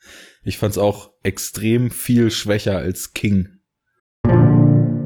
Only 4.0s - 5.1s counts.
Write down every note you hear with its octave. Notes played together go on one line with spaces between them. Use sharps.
A#2 D3 F3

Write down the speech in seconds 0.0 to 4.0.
Ich fand's auch extrem viel schwächer als King.